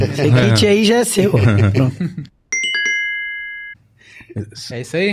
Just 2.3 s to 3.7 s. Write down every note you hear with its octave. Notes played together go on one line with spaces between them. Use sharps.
C7
F#7
G#6
C7